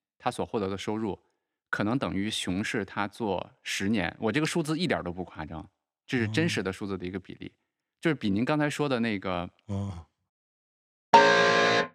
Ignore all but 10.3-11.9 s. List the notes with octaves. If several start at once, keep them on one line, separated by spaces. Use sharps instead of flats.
A#3 G#4 C5 C#5 A#5